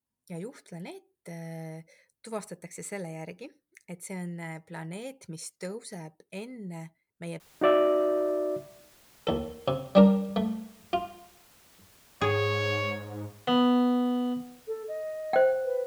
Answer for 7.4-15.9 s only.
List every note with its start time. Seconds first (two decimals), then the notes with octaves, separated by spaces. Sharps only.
7.61 D#4 F#4 D5 E5
9.27 D#2 A4
9.68 C3
9.95 G3 D4 A#4
10.36 A3
10.93 F4
12.21 G#2 G#4 C#5
13.48 B3
14.67 A4
14.88 D#5
15.33 C5 G5
15.64 B4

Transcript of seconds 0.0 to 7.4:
ja juhtplaneet äh, tuvastatakse selle järgi, et see on planeet, mis tõuseb enne meie